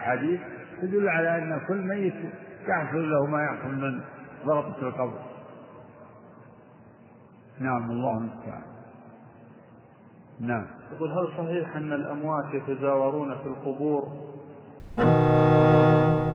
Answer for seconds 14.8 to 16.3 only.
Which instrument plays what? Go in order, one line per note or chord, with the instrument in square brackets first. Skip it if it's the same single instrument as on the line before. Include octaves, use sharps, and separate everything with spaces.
[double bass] B2 D#3